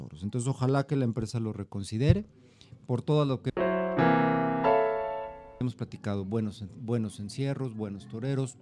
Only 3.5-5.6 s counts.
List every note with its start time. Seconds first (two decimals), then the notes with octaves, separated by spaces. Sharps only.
3.57 F#3 E4 C5
3.97 C3 E3 A#3
4.64 A4 C#5 E5 F5 A5 B5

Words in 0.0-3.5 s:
toros. Entonces, ojalá que la empresa lo reconsidere por todo lo que